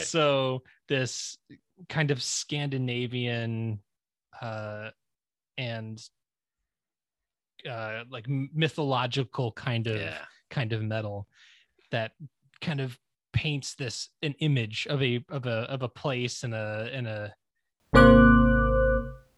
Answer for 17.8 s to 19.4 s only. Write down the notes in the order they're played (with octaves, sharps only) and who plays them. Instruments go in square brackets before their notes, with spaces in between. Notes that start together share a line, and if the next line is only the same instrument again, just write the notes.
[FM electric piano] G#1 C3 A#3 C5 D6 F#6